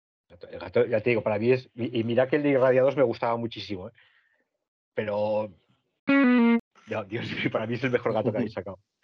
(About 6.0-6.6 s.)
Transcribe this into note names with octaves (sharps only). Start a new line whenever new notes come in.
C#4
B3
A#3